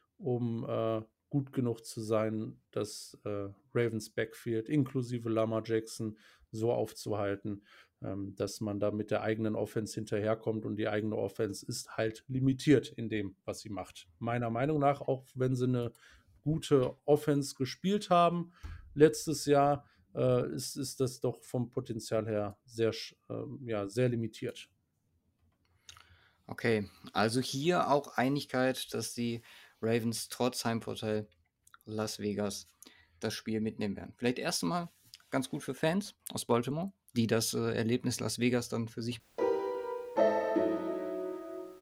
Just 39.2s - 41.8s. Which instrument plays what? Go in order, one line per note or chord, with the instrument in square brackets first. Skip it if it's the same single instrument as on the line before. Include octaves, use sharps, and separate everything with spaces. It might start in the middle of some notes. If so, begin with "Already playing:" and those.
[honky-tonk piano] G4 A#4 B4
G#3 A4 C5 D#5 E5
F#3 D#4 E4